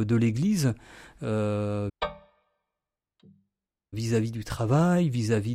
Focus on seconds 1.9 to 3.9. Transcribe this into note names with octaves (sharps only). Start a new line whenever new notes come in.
A#4 D5 G5 A5 C#6 D#6